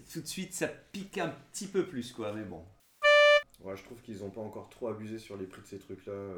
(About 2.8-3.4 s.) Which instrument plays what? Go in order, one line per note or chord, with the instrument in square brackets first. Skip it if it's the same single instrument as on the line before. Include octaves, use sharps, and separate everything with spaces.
[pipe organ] D5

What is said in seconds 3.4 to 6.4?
Ouais, je trouve qu'ils n'ont pas encore trop abusé sur les prix de ces trucs-là,